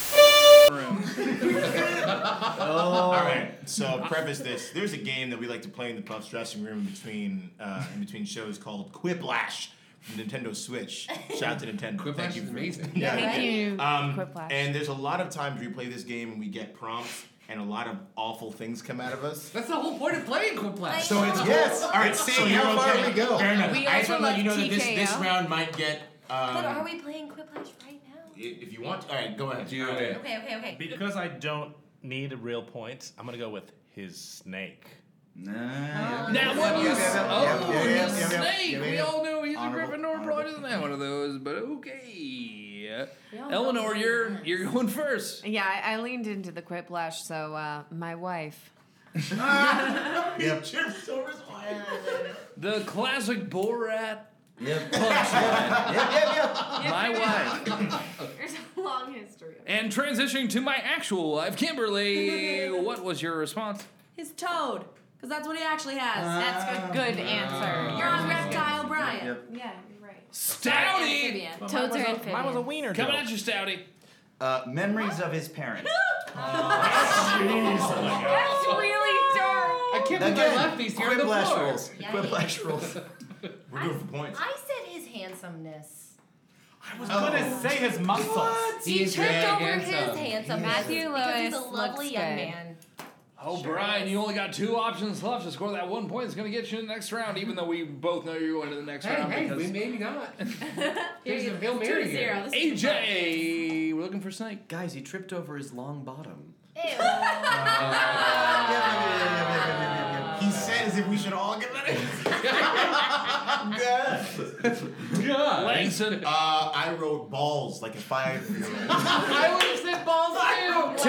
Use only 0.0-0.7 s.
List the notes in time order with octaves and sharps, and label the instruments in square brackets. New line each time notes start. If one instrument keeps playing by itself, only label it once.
[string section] D5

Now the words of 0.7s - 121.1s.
room. All right. So preface this. There's a game that we like to play in the Puffs dressing room in between uh, in between shows called Quiplash from Nintendo Switch. Shout out to Nintendo. Quiplash Thank you is for- amazing. Yeah. Thank you, Um, Quiplash. and there's a lot of times we play this game and we get prompts and a lot of awful things come out of us. That's the whole point of playing Quiplash. So it's yes. All right. It's So how how far far we go? Fair enough. We I just want to let you know love that this, this round might get. Um, But are we playing Quiplash right now? If you want, all right, go ahead. Do All right. it. Okay, okay, okay. Because I don't need a real point, I'm gonna go with his snake. Nah, Now, what you Yep, oh, yep, yep, the yep, yep, yep, snake. We all know he's Honorable, a Gryffindor. Probably doesn't have one of those, but okay. All Eleanor, you're you're going first. Yeah, I, I leaned into the quiplash, so uh, my wife. Yep. Chips over wife. The classic Borat Yep. punchline. Yep, yep, yep. My wife. There's a long history of And transitioning to my actual wife, Kimberly. what was your response? His toad, because that's what he actually has. That's a good answer. You're on reptile, Brian. Yep. Yeah, you're right. Stouty. Amphibian. Toads are amphibians. Mine was a wiener. Coming joke. at you, Stouty. Uh, memories of his parents. That's really dark. I can't believe I Again, left these here on the Quiplash floor. rules. Quiplash rules. We're going for points. I said his handsomeness. I was gonna say his muscles. He is tripped very over handsome. his handsomeness Matthew because he's a Lewis lovely looks young good. man. Oh, Brian, you only got two options left to score that one point. It's going to get you in the next round, even though we both know you're going to the next Hey, round. hey, because we- maybe not. Here's a Hail Mary to here. zero. AJ, we're looking for Snake. Guys, he tripped over his long bottom. He said as if we should all get that. God. Langston. Uh, I wrote balls like a five-year-old. I would have said balls too.